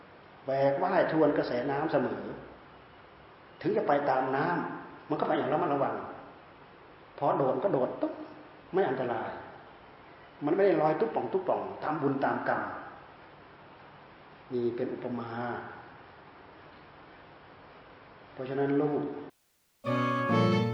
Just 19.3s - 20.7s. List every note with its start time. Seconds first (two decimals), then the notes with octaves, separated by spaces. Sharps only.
19.86 B2 C#4 C#5 D5 D#6
20.29 G2 A#2 F3 A#3 A4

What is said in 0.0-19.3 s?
แบกว่ายทวนกระแสน้ำเสมอถึงจะไปตามน้ำมันก็ไปอย่างระมัดระวังพอโดดก็โดดตุ๊บไม่อันตรายมันไม่ได้ลอยตุ๊บป่องตุ๊บป่องตามบุญตามกรรมมีเป็นอุปมาเพราะฉะนั้นลูก